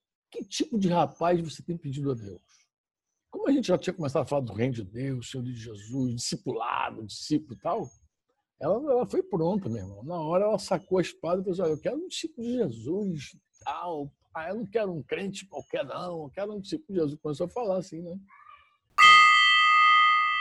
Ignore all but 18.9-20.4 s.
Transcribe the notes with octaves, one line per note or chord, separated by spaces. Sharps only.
D6 D#6 B6 C7 E7 G7